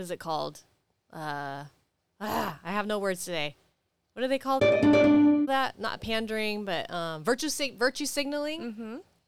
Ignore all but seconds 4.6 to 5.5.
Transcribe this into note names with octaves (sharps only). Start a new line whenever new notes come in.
D5
D#5
D4
D5
D4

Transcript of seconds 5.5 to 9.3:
that? Not pandering, but um, virtue sig- virtue signaling